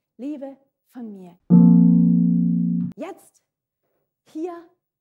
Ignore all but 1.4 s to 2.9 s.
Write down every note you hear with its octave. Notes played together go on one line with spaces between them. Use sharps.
F3 A#3 C4